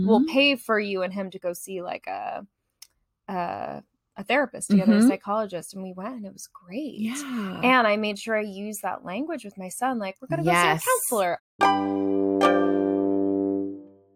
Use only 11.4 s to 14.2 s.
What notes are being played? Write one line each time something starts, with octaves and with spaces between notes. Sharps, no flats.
G2 G4 G5 B5
F3 D5 G5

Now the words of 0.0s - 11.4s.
will pay for you and him to go see like a a, a therapist together, Mhm. a psychologist." And we went, and it was great. yeah. And I made sure I used that language with my son. Like, we're gonna go Yes. see a counselor.